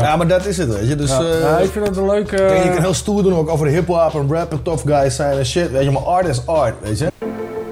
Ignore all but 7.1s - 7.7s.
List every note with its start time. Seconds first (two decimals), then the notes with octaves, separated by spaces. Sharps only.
7.22 A#1 A2 A3 C4 A4
7.38 A4
7.56 A4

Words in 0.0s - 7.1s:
Ja, maar dat is het, weet je. Dus, Ja. eh, Ja, ik vind het een leuke... Kijk, je kan heel stoer doen ook over hip-hop en rap en tough guys zijn en shit, weet je. Maar art is art, weet je.